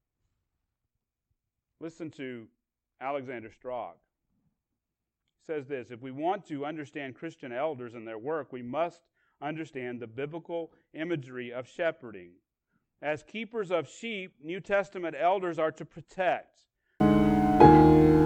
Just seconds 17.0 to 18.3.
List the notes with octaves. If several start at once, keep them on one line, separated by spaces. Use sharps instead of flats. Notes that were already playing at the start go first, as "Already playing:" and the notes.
Already playing: D2 D3 G#3 D#4 F#5
D#2 D#3 A#3 F4 G#5